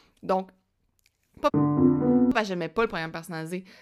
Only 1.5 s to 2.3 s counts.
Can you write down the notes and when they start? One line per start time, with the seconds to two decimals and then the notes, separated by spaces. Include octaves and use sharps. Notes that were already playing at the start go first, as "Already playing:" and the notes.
1.54 D3
1.77 F2
2.01 B3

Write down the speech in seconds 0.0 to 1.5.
Donc, pas